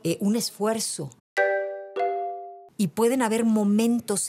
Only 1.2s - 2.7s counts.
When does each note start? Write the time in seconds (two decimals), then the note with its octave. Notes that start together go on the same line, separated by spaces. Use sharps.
1.37 G4 B4 D5 G5 G6 B6
1.96 G4 B4 F5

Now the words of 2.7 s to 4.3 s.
y pueden haber momentos